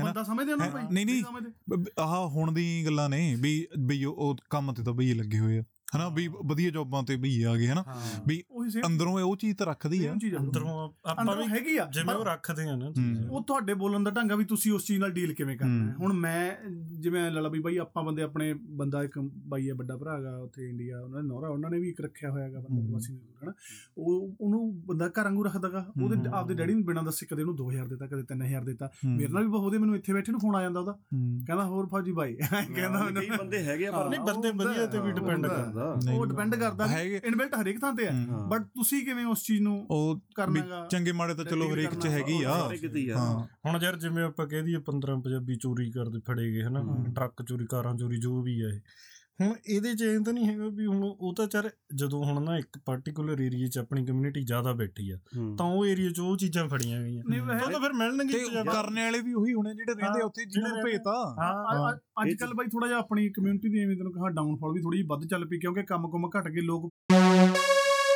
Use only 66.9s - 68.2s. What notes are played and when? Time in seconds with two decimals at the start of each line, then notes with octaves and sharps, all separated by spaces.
67.10 F#3
67.55 C#5